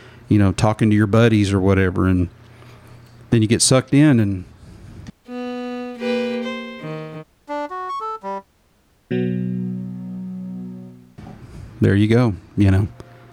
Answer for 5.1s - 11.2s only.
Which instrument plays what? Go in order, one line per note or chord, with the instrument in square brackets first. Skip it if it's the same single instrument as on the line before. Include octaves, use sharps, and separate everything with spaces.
[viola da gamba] B3
A#3 G4 B4
C5
D#3
[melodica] D4
F#4
C#6
A4
G3
[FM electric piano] B2 F#3 B3